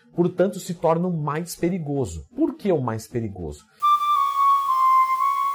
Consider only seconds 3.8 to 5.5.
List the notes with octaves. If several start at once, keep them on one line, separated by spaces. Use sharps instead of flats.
D6
D6
C#6
C6
C#6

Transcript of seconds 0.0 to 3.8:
Portanto, se torna o mais perigoso. Por que o mais perigoso?